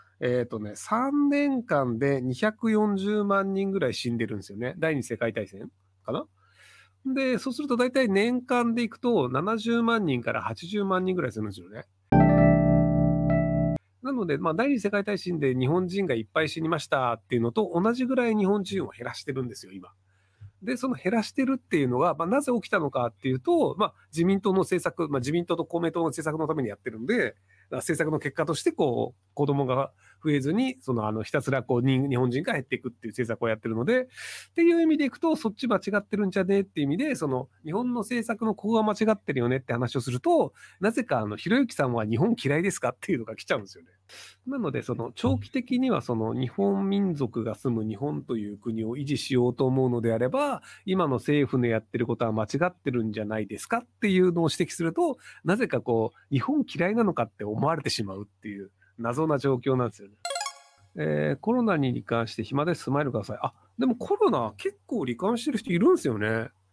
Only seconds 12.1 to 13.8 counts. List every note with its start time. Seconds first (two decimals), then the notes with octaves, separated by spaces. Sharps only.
12.12 C2 C3 E3 A3 D4 G5
12.20 E5
12.29 D5
12.38 E5
13.30 E5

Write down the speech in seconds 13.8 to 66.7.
なので、まあ、第二次世界大戦で日本人がいっぱい死にましたっていうのと同じぐらい日本人を減らしてるんですよ、今。で、その減らしてるっていうのが、まあ、なぜ起きたのかっていうと、まあ、自民党の政策、まあ、自民党と公明党の政策のためにやってるんで、政策の結果として、こう、子供が増えずに、その、あの、ひたすらこう、日本人が減っていくっていう政策をやってるので、っていう意味でいくと、そっち間違ってるんじゃねえっていう意味で、その、日本の政策のここが間違ってるよねって話をすると、なぜか、あの、ひろゆきさんは日本嫌いですかっていうのが来ちゃうんですよね。なので、その、長期的には、その、日本民族が住む日本という国を維持しようと思うのであれば、今の政府のやってることは間違ってるんじゃないですかっていうのを指摘すると、なぜかこう、日本嫌いなのかって思われてしまうっていう謎な状況なんですよね。えー、コロナに罹患して暇でスマイルください。あ、でもコロナ結構罹患してる人いるんですよね。